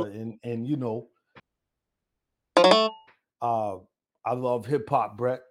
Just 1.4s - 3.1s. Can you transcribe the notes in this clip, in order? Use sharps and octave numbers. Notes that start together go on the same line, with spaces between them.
F3
F#3
A3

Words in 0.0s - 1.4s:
And and you know,